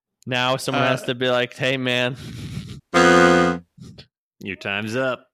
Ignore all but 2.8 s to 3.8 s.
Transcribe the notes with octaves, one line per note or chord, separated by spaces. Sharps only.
F2 F3 B3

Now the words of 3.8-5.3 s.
Your time's up.